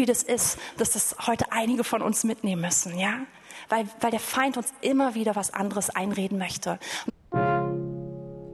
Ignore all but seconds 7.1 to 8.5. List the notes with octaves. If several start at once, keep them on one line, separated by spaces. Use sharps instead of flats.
C#3 F3 G#3 F4